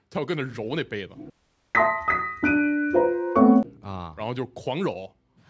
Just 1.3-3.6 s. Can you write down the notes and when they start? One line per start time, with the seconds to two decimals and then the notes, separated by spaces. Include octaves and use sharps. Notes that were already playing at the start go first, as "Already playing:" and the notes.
1.75 E5 A5 C6 D#6 A#6 B6
2.08 D#6 B6
2.43 D4 F#6 D7 D#7
2.93 F4 B4 C5 A#5
3.36 A3 B3 C4 C#5 C#6